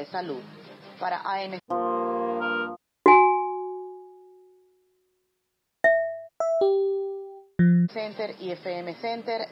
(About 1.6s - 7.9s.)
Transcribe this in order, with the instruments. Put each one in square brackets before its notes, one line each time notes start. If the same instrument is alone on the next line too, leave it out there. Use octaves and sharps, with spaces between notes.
[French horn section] G2 A#3 [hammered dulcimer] F3
[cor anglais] A#4
[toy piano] F#4 G#5
E5
[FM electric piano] E5
G4
F3